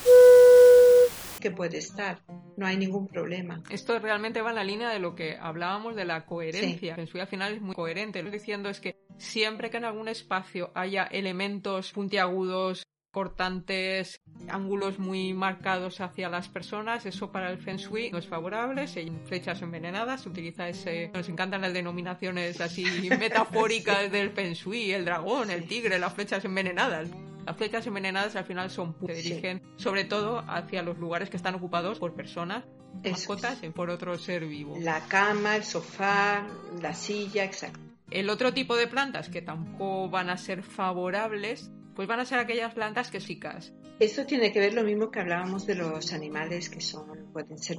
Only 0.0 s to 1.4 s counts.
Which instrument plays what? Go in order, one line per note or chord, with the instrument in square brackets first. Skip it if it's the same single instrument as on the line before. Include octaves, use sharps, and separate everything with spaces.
[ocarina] B4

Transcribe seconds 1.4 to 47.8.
que puede estar no hay ningún problema. Esto realmente va en la línea de lo que hablábamos de la coherencia. En su al final es muy coherente. Lo que estoy diciendo es que siempre que en algún espacio haya elementos puntiagudos, cortantes, ángulos muy marcados hacia las personas, eso para el Feng Shui no es favorable, se flechas envenenadas, se utiliza ese, nos encantan las denominaciones así metafóricas del Feng Shui, el dragón, el tigre, las flechas envenenadas. Las flechas envenenadas al final son se dirigen sobre todo hacia los lugares que están ocupados por personas, mascotas y por otro ser vivo. La cama, el sofá, la silla, exacto. El otro tipo de plantas que tampoco van a ser favorables, pues van a ser aquellas plantas que chicas. Esto tiene que ver lo mismo que hablábamos de los animales que son, pueden ser